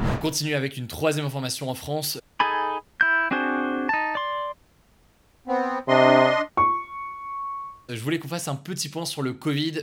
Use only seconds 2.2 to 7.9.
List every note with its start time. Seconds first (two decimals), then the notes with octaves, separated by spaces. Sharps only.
2.40 D#4 G#4 A4 G#5 B5
3.01 E4 G6
3.31 C4 D4 F#4 G#4 C5
3.89 D#4 A5
4.15 D5 C6
5.48 B3 C4
5.88 C3 D4 D#5 C6
6.57 C#6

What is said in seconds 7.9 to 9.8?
Je voulais qu'on fasse un petit point sur le Covid.